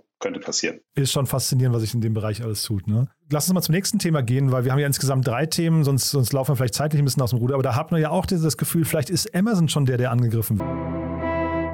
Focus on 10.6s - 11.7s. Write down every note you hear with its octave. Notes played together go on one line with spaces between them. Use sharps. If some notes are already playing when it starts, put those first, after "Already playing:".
Already playing: E2 C3 E3 E4
E4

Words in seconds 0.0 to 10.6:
könnte passieren. Ist schon faszinierend, was sich in dem Bereich alles tut. Ne? Lass uns mal zum nächsten Thema gehen, weil wir haben ja insgesamt drei Themen, sonst, sonst laufen wir vielleicht zeitlich ein bisschen aus dem Ruder. Aber da hat man ja auch das Gefühl, vielleicht ist Amazon schon der, der angegriffen